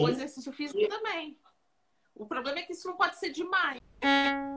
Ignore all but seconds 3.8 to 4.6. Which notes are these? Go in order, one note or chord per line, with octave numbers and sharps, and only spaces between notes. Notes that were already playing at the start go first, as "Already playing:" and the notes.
C#4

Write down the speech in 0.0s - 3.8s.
o exercício físico também. O problema é que isso não pode ser demais.